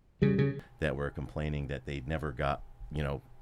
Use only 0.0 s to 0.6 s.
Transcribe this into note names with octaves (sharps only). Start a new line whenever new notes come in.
C#3 G3
C#3